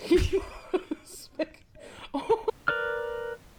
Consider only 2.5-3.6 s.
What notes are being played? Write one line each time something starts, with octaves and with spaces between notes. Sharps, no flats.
A#4 B4 D5 F6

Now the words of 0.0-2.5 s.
Ich muss weg. Oh,